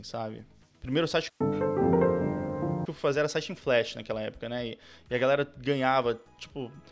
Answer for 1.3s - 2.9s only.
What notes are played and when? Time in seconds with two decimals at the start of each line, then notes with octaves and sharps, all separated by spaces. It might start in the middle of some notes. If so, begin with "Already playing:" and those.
1.40 G1 A4
1.61 A4 C5
1.77 G4
1.81 F2 D3 F3 A4
1.93 A#4
2.01 A4 C5
2.21 G1
2.62 D3 F3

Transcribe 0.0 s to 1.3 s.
sabe? O primeiro site